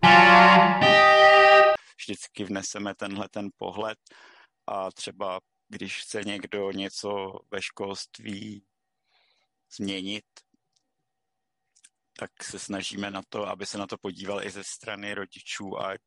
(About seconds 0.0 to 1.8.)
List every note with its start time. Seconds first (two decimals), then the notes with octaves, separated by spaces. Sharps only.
0.04 F#3 F4 D5 G#5 A5 B6 G7
0.83 G4 D#5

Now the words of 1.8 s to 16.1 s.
vždycky vneseme tenhle ten pohled a třeba když chce někdo něco ve školství změnit, tak se snažíme na to, aby se na to podíval i ze strany rodičů a,